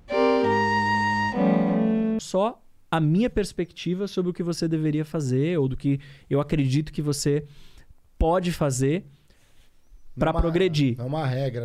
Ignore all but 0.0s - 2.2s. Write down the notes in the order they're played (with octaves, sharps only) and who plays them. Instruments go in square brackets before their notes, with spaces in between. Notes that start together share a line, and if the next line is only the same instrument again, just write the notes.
[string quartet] C4 G4 A#4 D5
G#2 A#5
F3 G3 A3 B3 C#4
A3